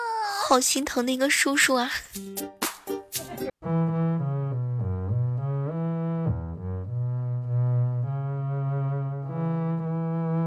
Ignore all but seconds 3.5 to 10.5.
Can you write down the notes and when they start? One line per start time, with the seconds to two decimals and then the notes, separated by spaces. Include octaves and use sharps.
3.63 E3
3.92 E3
4.22 C#3
4.51 B2
4.81 F#2
5.11 B2
5.41 C#3
5.70 E3
6.29 E2
6.59 F#2
6.89 B2
7.48 B2
8.08 C#3
9.26 E3
9.86 E3